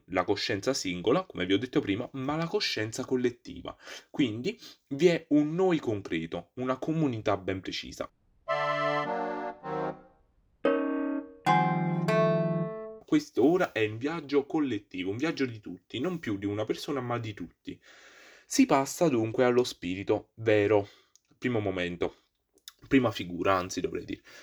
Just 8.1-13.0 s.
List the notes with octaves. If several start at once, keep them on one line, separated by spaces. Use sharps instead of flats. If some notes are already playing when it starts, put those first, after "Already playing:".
D3 D5 E5 C6
F#3 A#3 D4
D#2 D#3 F#3 C4
C#4 D#4 A#4 C#5
D#3 F3 G3 C4 F#5 G#5 C6
A3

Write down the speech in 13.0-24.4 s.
Questo ora è un viaggio collettivo, un viaggio di tutti, non più di una persona ma di tutti. Si passa dunque allo spirito vero Primo momento. Prima figura, anzi dovrei dire.